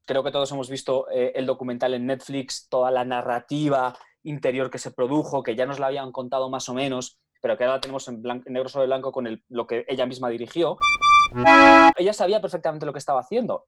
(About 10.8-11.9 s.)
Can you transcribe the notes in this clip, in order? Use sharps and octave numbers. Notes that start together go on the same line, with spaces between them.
D6
D6
B2
C#4 E4 E5 G#5